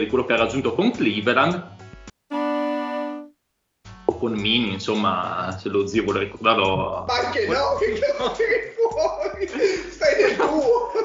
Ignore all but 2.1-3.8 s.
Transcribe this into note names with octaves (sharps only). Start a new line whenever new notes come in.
B3 D4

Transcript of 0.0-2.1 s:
di quello che ha raggiunto con Cleveland,